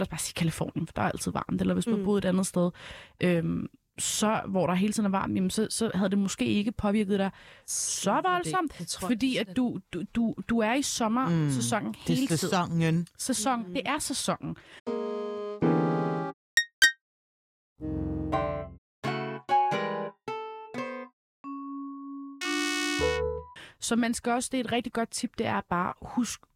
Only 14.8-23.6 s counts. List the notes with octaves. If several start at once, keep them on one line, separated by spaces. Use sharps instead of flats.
G#3 A#3
D3 E3 G#3 A#3 B3 C#4 G4
A#6
G6 A#6
C2 F2 D#3
D3 E5 G5 C6
C#3 A3 E4 F#4 F#5
F#4 C#5 G#5
E3 G3 G#3 A#4 B4
A4
B3 C5
C#4
D4 F4 F#4
D#2 A4 B4 B5